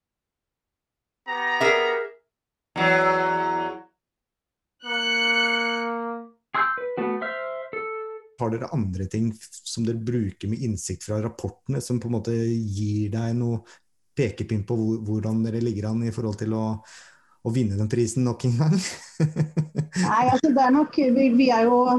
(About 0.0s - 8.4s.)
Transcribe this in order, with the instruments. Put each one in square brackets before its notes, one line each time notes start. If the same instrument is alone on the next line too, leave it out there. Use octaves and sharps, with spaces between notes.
[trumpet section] B3 G4 A#5
[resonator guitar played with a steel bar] G#4 A#4 E5
[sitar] E2 F#3
[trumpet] A#3 [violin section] F#6 C#7
[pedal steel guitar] G#4 C6 E6 F#6 G6
B4
A3 B3 F#4
C5 E5 F6
A4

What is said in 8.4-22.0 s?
Har dere andre ting som dere bruker med innsikt fra rapportene, som på en måte gir deg noe pekepinn på hvordan dere ligger an i forhold til å å vinne den prisen nok en gang? Nei, altså det er nok, vi, vi, er jo,